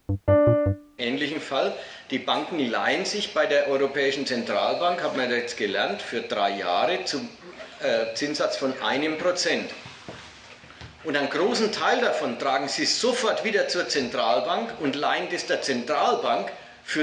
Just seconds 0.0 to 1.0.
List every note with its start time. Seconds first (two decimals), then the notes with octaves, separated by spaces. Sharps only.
0.09 G2
0.28 G2 D4
0.47 A#2
0.66 G2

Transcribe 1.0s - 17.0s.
ähnlichen Fall. Die Banken leihen sich bei der Europäischen Zentralbank, hat man jetzt gelernt, für drei Jahre zum äh, Zinssatz von einem Prozent. Und einen großen Teil davon tragen sie sofort wieder zur Zentralbank und leihen das der Zentralbank für